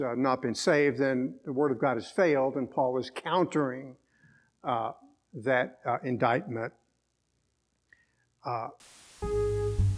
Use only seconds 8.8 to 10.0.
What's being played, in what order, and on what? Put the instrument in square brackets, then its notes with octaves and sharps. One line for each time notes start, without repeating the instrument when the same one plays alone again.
[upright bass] A1 G#2 [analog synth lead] G#4
[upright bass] G2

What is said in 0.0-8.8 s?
uh, not been saved, then the Word of God has failed, and Paul is countering that indictment. Uh,